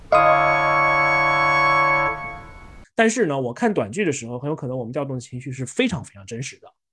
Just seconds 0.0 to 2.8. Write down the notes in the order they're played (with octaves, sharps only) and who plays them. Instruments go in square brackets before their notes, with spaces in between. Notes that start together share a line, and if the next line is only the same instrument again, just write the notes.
[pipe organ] D3 E4 C#5 [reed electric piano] D#5 C6 [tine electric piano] F5 D#6 [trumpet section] C#6